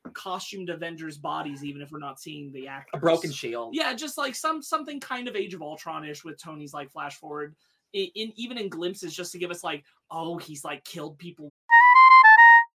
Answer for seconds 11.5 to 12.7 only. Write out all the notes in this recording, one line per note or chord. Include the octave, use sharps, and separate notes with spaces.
A#5
B5
C6
C6
A5
A#5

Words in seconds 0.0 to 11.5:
costumed Avengers bodies, even if we're not seeing the actors? a broken shield yeah just like some something kind of age of ultron-ish with tony's like flash forward in, in even in glimpses just to give us like oh he's like killed people